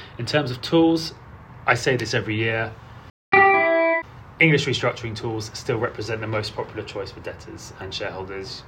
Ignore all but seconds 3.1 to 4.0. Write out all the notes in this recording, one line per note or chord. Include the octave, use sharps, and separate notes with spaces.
G4
E4